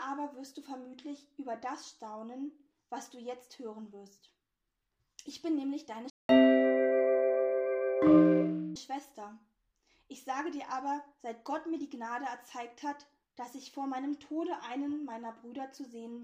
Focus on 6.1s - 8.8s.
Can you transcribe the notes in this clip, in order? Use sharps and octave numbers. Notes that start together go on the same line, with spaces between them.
C4 G4 C5 D5 E5
F3 D#4